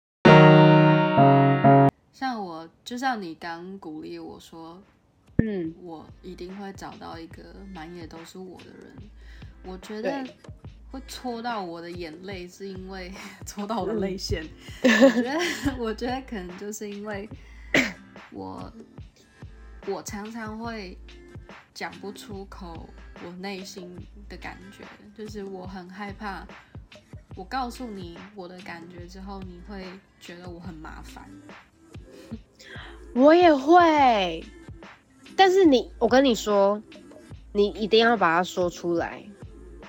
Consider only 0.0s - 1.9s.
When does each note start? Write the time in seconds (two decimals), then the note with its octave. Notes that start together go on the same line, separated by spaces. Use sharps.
0.25 D#3 F#3 D#4 A#4
1.17 C#3
1.64 C#3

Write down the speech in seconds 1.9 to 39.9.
像我，就像你刚鼓励我说，嗯，我一定会找到一个满眼都是我的人。我觉得对会戳到我的眼泪，是因为戳到我的泪腺。我觉得，我觉得可能就是因为我，我常常会讲不出口我内心的感觉，就是我很害怕。我告诉你我的感觉之后，你会觉得我很麻烦。我也会，但是你，我跟你说，你一定要把它说出来。